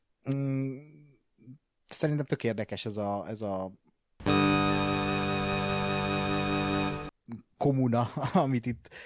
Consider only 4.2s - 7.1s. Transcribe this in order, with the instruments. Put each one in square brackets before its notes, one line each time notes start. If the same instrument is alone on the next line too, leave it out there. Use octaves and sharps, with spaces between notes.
[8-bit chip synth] G2 D3 D#6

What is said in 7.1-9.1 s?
komuna, amit itt